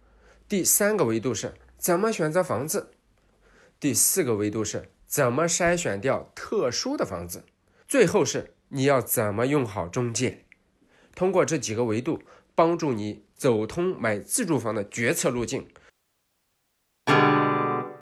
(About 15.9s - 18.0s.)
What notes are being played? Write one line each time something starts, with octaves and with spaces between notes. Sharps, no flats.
B2 D3 G3 G#3 B3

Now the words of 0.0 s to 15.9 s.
第三个维度是怎么选择房子，第四个维度是怎么筛选掉特殊的房子，最后是你要怎么用好中介。通过这几个维度，帮助你走通买自住房的决策路径，